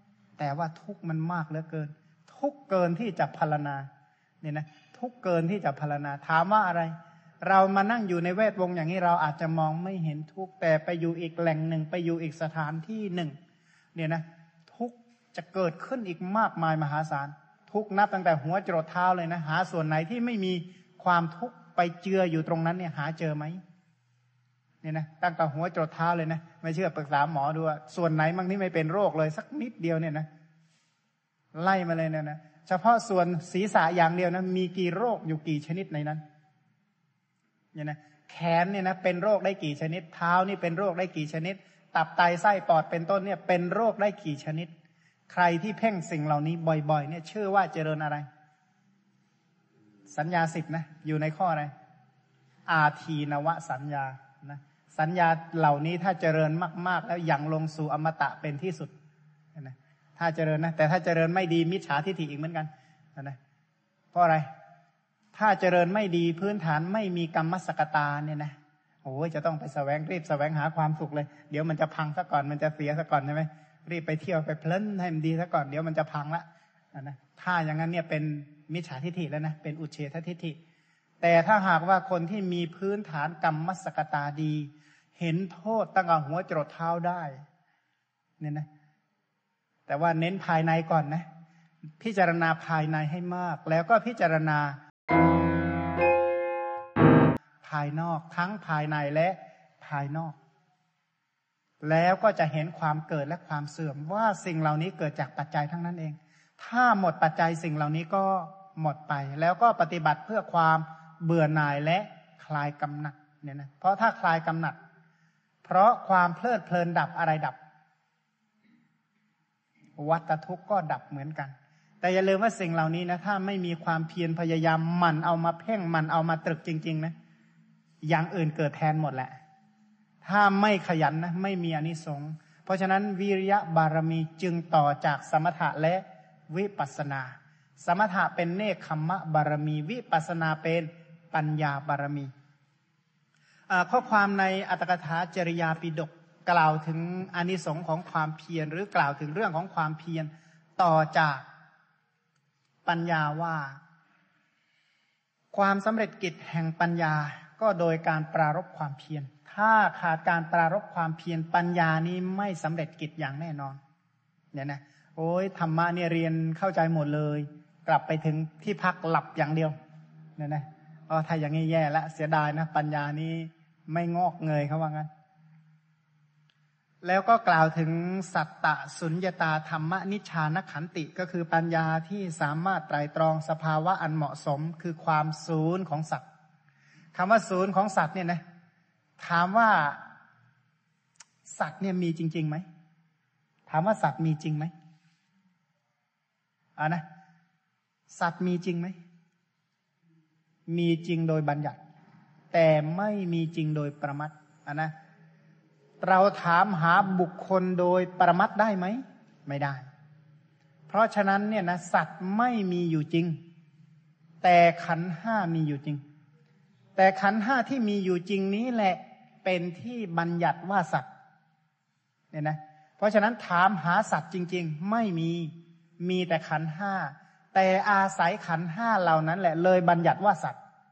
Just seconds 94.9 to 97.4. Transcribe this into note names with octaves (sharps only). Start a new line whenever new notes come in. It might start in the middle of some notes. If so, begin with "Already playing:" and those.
F2 E3 F5 B5 C7
F4 C5 G#5 D#7
E2 A2 C3 D#3